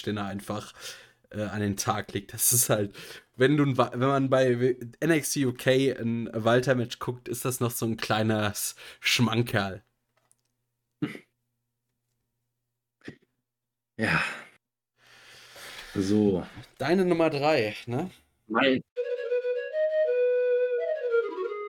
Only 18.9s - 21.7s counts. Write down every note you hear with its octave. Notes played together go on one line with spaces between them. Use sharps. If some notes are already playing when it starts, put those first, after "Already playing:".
B4
C#5
B4
C#5
A#4
B4
B4
C#5
D#5
D#5
B4
E5
D#5
C#5
B4
A#4
G#4
E4
F#4
A#4
G#4